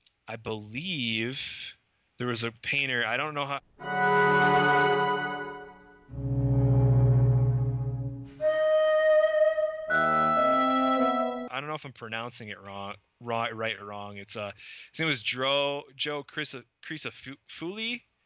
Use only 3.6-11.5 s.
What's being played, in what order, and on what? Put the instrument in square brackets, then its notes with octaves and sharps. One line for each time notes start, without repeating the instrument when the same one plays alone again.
[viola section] D3 F#3 G#4 F#5 B5
[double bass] B1 C#3
[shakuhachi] D#5
[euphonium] D#2 [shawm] E5 [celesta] F#6
[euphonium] C4 [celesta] D#5
[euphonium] B3